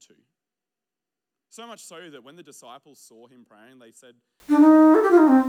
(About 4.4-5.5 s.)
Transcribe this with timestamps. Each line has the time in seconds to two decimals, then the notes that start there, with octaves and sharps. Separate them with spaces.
4.50 D4
4.61 D#4
4.95 A4
5.03 G4
5.11 F4
5.18 D#4
5.28 C4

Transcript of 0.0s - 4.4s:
to. So much so that when the disciples saw him praying, they said,